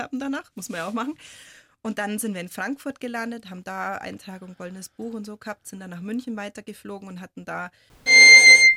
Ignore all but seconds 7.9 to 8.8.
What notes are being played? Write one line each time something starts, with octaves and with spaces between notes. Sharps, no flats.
C7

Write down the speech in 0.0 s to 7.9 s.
haben danach. Muss man ja auch machen. Und dann sind wir in Frankfurt gelandet, haben da Eintragung Goldenes Buch und so gehabt, sind dann nach München weitergeflogen und hatten da